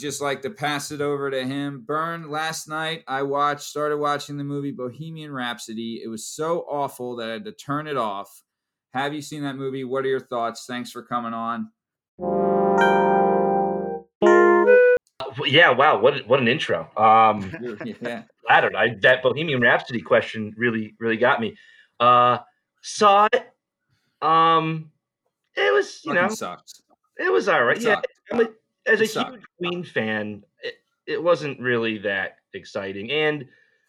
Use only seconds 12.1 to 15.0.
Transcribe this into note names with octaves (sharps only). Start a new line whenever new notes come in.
D2 F3 G3
A#4 G5
G#3 F4 A#4
B4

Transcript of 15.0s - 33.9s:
Well, Yeah, wow, what what an intro. Um, yeah, flattered. I that Bohemian Rhapsody question really really got me. Uh, saw it. Um, it was you fucking know sucks. it was all right. It Yeah, sucked. As a It sucked. huge Queen fan, it, it wasn't really that exciting. And